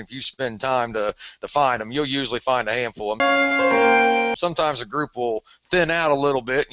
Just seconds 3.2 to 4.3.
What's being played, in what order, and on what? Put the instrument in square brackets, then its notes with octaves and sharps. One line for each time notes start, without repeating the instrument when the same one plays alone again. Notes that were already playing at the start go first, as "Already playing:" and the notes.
Already playing: [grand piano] C#4 C#5 [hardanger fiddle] F5
[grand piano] C5
[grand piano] A#3 A#4 [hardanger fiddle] G5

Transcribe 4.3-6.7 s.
Sometimes a group will thin out a little bit.